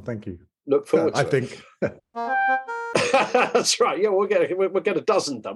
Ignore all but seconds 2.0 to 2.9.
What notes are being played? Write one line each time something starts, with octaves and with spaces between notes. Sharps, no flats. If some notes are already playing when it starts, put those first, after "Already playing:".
A#3
C4 G5
C4
A#4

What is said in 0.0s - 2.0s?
Thank you. Look forward. I to it. think.